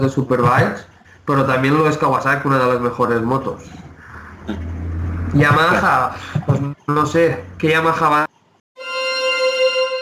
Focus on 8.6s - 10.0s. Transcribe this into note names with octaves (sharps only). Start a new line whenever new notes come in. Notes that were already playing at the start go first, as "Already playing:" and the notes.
C5 F6